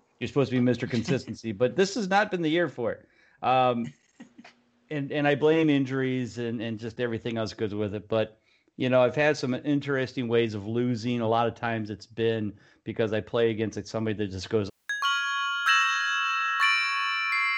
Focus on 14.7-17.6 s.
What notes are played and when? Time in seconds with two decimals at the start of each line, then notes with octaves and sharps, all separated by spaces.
14.89 G#6
15.02 C#6 F6 F#7
15.66 E6 G6 G#6 A#6 E7 F#7
16.60 C#6 A6 D7 F#7
17.32 C7